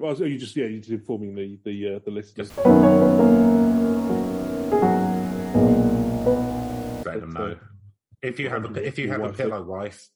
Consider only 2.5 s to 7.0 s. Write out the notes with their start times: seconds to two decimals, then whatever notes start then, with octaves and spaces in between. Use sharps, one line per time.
2.57 C#5
2.65 F#2 D#3 F#3 B3 B4
2.83 C#4 C#5
3.01 B3 B4
3.19 A#3 A#4
4.09 F#3 F#4
4.72 G#4
4.82 F#3 F#4
5.54 B1 A#2 G#3 B3
6.26 B3 B4